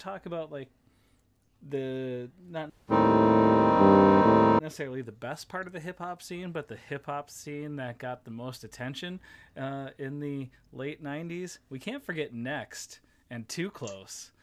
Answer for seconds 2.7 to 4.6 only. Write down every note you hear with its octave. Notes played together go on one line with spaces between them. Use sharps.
D#2 A2 D#3 G3 C4 D#4
G2
A2